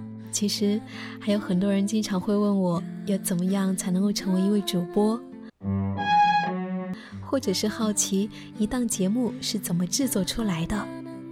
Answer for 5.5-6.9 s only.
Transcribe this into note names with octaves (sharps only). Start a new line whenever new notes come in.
G2
G#5
F#3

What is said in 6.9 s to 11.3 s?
或者是好奇一档节目是怎么制作出来的。